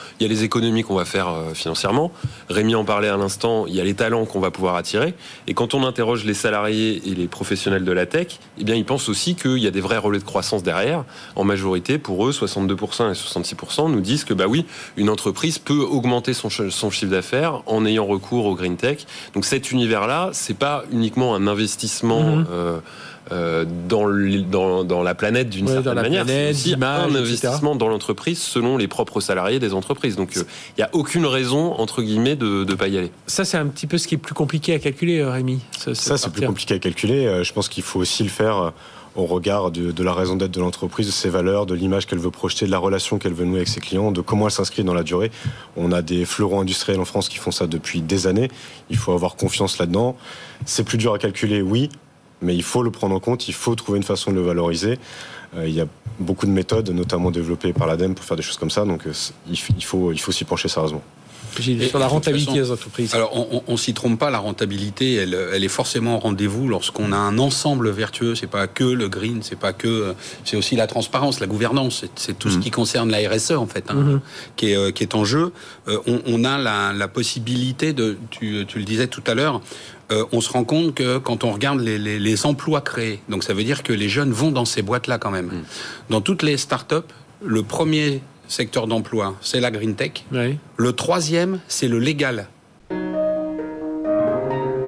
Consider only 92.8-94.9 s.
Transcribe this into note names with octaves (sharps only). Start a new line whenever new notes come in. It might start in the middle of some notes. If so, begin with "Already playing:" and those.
F#3 D#4
D#5
D#4
A#4
D#4
G#2 D#5
A#2
C3 G#4
C#3
A#5
C3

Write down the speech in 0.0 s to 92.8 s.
Il y a les économies qu'on va faire euh, financièrement. Rémi en parlait à l'instant. Il y a les talents qu'on va pouvoir attirer. Et quand on interroge les salariés et les professionnels de la tech, eh bien ils pensent aussi qu'il y a des vrais relais de croissance derrière. En majorité, pour eux, 62% et 66% nous disent que bah oui, une entreprise peut augmenter son, son chiffre d'affaires en ayant recours au green tech. Donc cette univers-là, c'est pas uniquement un investissement mhm. euh, euh, dans, dans, la planète d'une certaine manière, c'est aussi un investissement dans l'entreprise selon les propres salariés des entreprises. Donc il euh, n'y a aucune raison, entre guillemets, de ne pas y aller. Ça, c'est un petit peu ce qui est plus compliqué à calculer, Rémi. Ça, c'est plus compliqué à calculer. Je pense qu'il faut aussi le faire au regard de, la raison d'être de l'entreprise, de ses valeurs, de l'image qu'elle veut projeter, de la relation qu'elle veut nouer avec ses clients, de comment elle s'inscrit dans la durée. On a des fleurons industriels en France qui font ça depuis des années. Il faut avoir confiance là-dedans. C'est plus dur à calculer, oui, mais il faut le prendre en compte, il faut trouver une façon de le valoriser. Euh, il y a beaucoup de méthodes, notamment développées par l'ADEME, pour faire des choses comme ça, donc euh, il faut, il faut s'y pencher sérieusement sur la rentabilité des entreprises. Alors, on, s'y trompe pas, la rentabilité, elle, elle est forcément au rendez-vous lorsqu'on a un ensemble vertueux. C'est pas que le green, c'est pas que, c'est aussi la transparence, la gouvernance, c'est tout ce mhm. qui concerne la RSE en fait, hein, mhm. qui, est, euh, qui est en jeu. Euh, on, on, a la, la, possibilité de, tu, tu le disais tout à l'heure, euh, on se rend compte que quand on regarde les, les, les, emplois créés, donc ça veut dire que les jeunes vont dans ces boîtes-là quand même. Mhm. Dans toutes les startups, le premier secteur d'emploi, c'est la green tech. Le troisième, c'est le légal.